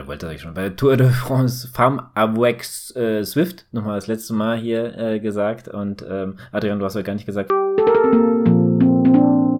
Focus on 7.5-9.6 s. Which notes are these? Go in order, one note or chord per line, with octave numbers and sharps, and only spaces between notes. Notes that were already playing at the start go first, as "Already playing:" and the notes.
Already playing: G4
A4
A#4
A4
C4
A#3
A#2 F3 A#3
C4
C4
D4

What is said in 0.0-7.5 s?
der Welt sag ich schon, bei der Tour de France Farm Avec äh, Swift, nochmal das letzte Mal hier äh, gesagt. Und ähm, Adrian, du hast ja gar nicht gesagt,